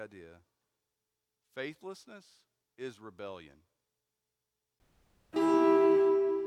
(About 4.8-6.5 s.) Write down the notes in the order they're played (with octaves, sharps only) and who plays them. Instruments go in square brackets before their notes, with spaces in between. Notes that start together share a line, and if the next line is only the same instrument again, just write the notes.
[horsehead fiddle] E4 [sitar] G4